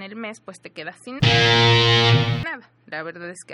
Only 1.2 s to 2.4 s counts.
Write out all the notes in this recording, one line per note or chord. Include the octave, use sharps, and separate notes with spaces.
A#2 A#3